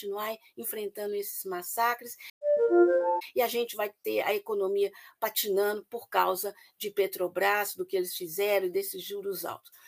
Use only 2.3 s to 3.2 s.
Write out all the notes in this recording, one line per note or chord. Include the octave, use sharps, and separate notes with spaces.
D5
A#4
F4
C5
A5